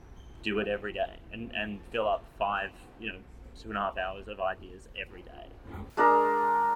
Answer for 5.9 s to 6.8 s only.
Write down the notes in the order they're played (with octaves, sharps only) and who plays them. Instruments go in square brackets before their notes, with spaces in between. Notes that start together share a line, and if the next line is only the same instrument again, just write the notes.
[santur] G#3 D4 G#4 A#4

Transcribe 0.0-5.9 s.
do it every day and and fill up five, you know, two and a half hours of ideas every day.